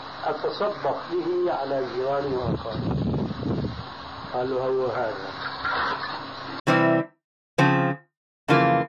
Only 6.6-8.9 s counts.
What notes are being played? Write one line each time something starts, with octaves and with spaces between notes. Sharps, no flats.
C3 E3 G3 C4 E4
C#3 F3 C4
F2 C#3 E3 A#3 F4